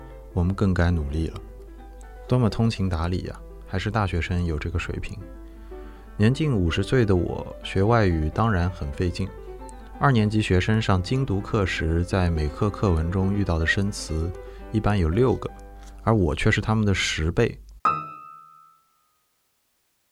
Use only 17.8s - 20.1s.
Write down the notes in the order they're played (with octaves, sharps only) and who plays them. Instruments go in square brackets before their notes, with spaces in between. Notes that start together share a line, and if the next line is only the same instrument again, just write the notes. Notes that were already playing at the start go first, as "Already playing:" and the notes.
[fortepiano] D#6 E6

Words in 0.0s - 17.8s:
我们更该努力了。”多么通情达理呀！还是大学生有这个水平。年近五十岁的我学外语当然很费劲。二年级学生上精读课时，在每课课文中遇到的生词一般有六个，而我却是他们的十倍。